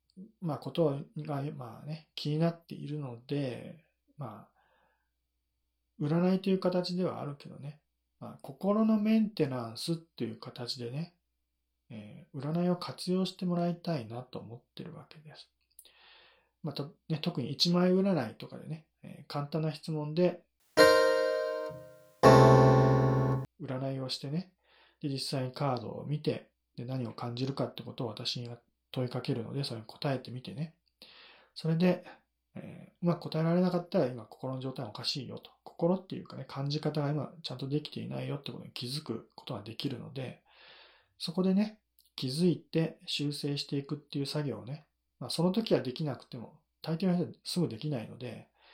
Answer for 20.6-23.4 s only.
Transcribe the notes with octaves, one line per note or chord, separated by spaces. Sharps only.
D#4 A#4 C5 A#5
C#2 C3 A3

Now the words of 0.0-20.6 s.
まあ、ことが、まあね、気になっているので、まあ、占いという形ではあるけどね、まあ、心のメンテナンスっていう形でね、えー、占いを活用してもらいたいなと思ってるわけです。また、ね、特に一枚占いとかでね、えー、簡単な質問で